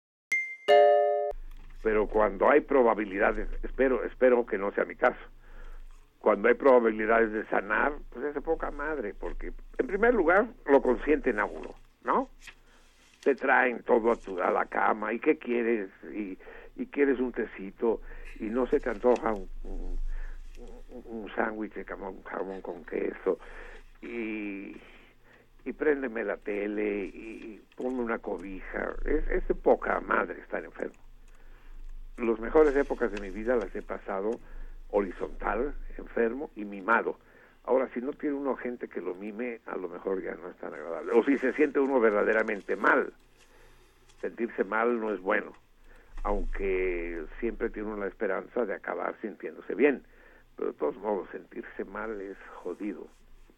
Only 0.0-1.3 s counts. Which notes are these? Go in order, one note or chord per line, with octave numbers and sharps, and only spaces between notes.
C7
G#4 D5 F5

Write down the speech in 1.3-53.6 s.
Pero cuando hay probabilidades, espero, espero que no sea mi caso, cuando hay probabilidades de sanar, pues es poca madre, porque en primer lugar lo consienten a uno, ¿no? Te traen todo a, tu, a la cama, ¿y qué quieres? Y, y quieres un tecito, y no se te antoja un, un, sándwich de jamón, jamón con queso, y, y préndeme la tele, y ponme una cobija. Es, es de poca madre estar enfermo. Las mejores épocas de mi vida las he pasado horizontal, enfermo y mimado. Ahora, si no tiene uno gente que lo mime, a lo mejor ya no es tan agradable. O si se siente uno verdaderamente mal. Sentirse mal no es bueno, aunque siempre tiene uno la esperanza de acabar sintiéndose bien. Pero de todos modos, sentirse mal es jodido.